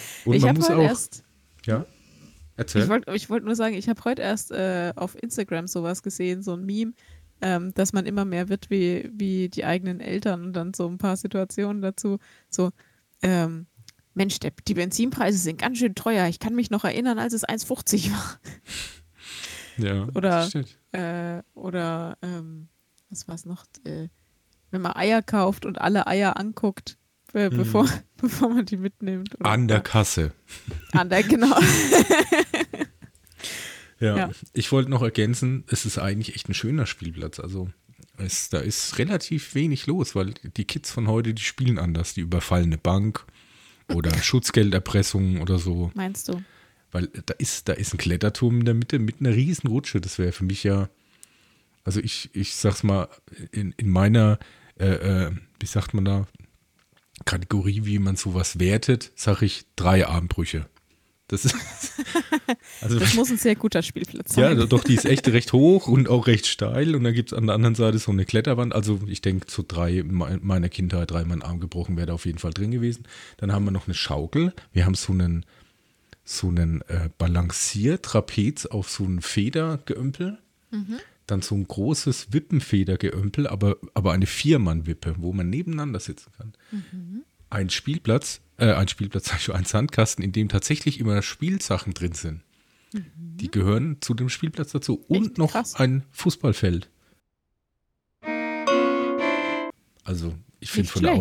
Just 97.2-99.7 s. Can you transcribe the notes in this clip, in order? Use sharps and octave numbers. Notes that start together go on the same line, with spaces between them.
A#3 D#4
B3 C#4 F4 C#5 C#6
D4 E4 C5